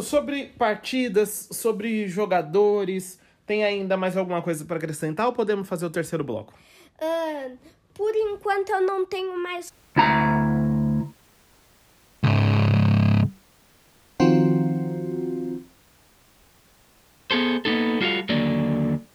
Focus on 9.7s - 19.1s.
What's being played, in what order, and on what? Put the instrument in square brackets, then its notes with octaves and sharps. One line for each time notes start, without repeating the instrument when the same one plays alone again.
[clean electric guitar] D2 E4 A#5
[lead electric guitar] C#2 G#2
[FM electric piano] D#3 F3 C4 F4 F#4
[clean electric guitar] B3 G#4 A4 C5
A#3 B3 C#4 D#4 A4
G3 F4 F#4 A4 F5
D#2 D3 F#3 A#3 D5